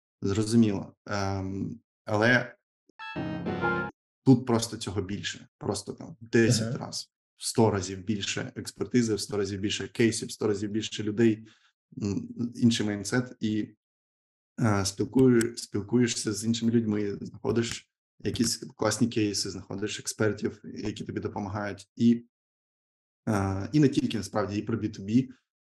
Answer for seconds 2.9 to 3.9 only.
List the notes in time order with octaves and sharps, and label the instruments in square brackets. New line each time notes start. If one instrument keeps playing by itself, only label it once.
[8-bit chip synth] A5 E6 G#6
[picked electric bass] F2 C#3 [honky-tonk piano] A2 [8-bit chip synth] D#4
[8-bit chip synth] G2 F3 C4 [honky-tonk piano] G#3 F#4
[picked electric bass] C#2 [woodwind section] F4 [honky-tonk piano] A#4 G#5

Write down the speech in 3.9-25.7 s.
тут просто цього більше, просто там 10 uh-huh. разів, в 100 разів більше експертизи, в 100 разів більше кейсів, в 100 разів більше людей, інший майнсет і спілкуєш, спілкуєшся з іншими людьми, знаходиш якісь класні кейси, знаходиш експертів, які тобі допомагають, і і не тільки насправді і про B2B,